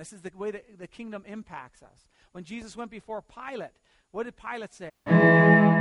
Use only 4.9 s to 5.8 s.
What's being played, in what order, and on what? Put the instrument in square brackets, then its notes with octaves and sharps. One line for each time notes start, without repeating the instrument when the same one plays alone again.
[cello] E3 G#3